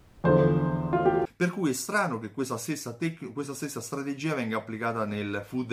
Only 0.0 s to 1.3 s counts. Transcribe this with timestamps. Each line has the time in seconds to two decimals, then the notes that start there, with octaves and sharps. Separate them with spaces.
0.24 E2 D3 F3 C5
0.93 F4
1.05 G4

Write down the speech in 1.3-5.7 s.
Per cui è strano che questa stessa, tec- questa stessa, strategia venga applicata nel food